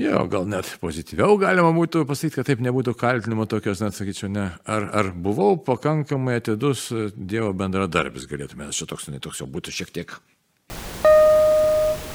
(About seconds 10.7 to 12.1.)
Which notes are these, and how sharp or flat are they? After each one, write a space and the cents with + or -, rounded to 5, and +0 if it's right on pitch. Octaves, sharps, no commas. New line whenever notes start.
D#5 -15